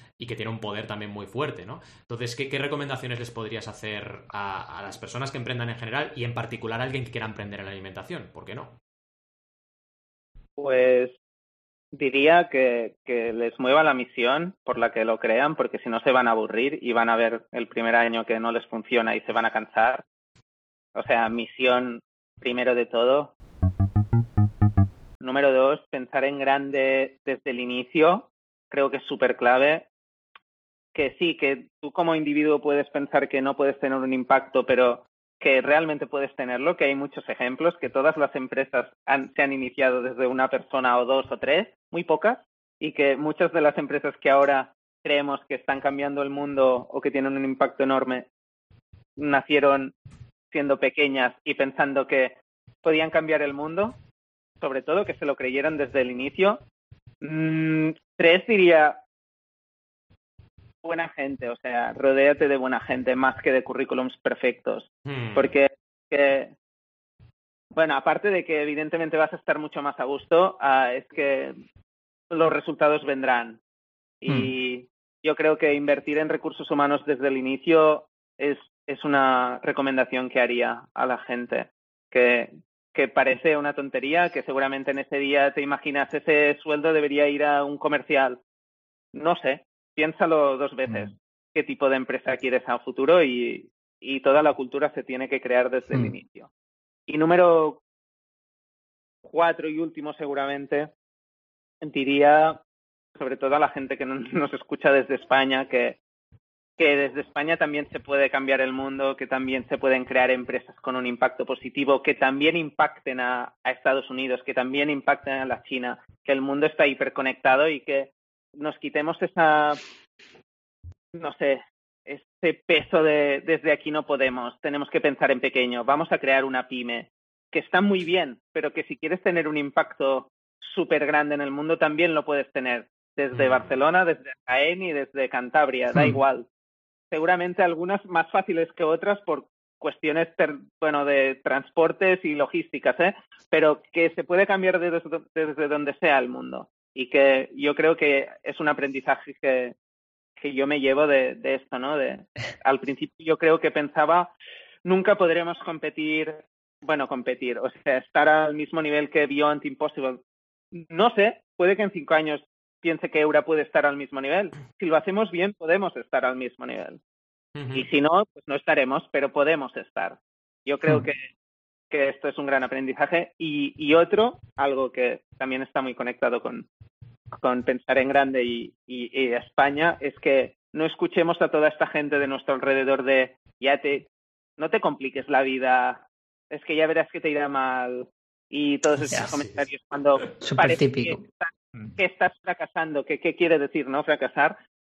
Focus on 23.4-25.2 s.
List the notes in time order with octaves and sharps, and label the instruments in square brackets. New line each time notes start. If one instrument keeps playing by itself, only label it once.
[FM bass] F#2
G2
G#2
A#2
G#2
G#2
G2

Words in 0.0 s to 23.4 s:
y que tiene un poder también muy fuerte, ¿no? Entonces, ¿qué, qué recomendaciones les podrías hacer a, las personas que emprendan en general y en particular a alguien que quiera emprender en la alimentación? ¿Por qué no? Pues diría que, que, les mueva la misión por la que lo crean, porque si no se van a aburrir y van a ver el primer año que no les funciona y se van a cansar. O sea, misión primero de todo.